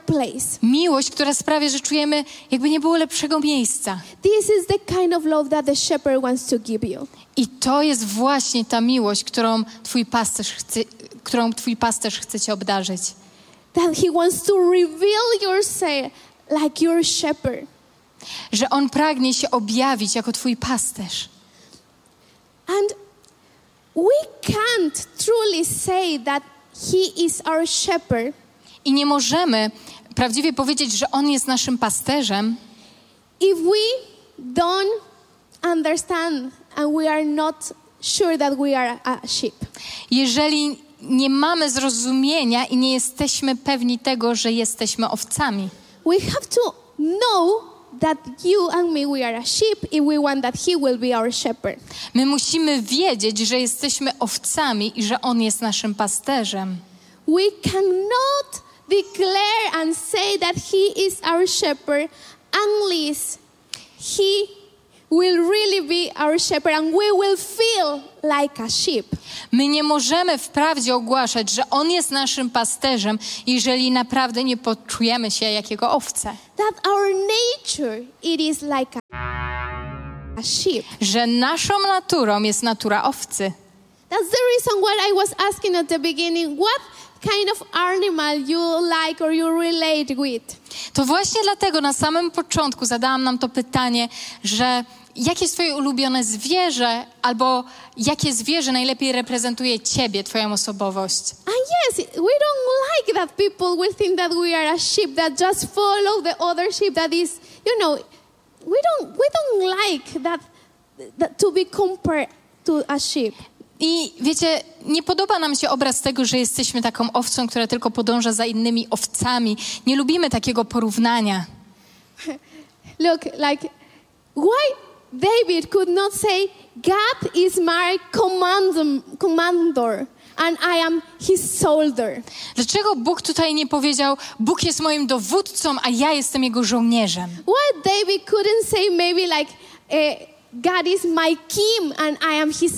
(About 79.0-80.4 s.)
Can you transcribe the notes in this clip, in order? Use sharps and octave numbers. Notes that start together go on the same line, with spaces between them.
D2 B2
D2
D2
C#2
C#3
C#2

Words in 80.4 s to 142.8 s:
a sheep. Że naszą naturą jest natura owcy. That's the reason why I was asking at the beginning what kind of animal you like or you relate with. To właśnie dlatego na samym początku zadałam nam to pytanie, że jakie jest Twoje ulubione zwierzę, albo jakie zwierzę najlepiej reprezentuje Ciebie, Twoją osobowość. And yes, we don't like that people will think that we are a sheep that just follow the other sheep that is, you know, we don't we don't like that, that to be compared to a sheep. I wiecie, nie podoba nam się obraz tego, że jesteśmy taką owcą, która tylko podąża za innymi owcami. Nie lubimy takiego porównania. Look, like why David could not say God is my command- commander and I am his soldier. Dlaczego Bóg tutaj nie powiedział, Bóg jest moim dowódcą, a ja jestem jego żołnierzem? Why David couldn't say maybe like eh, God is my king and I am his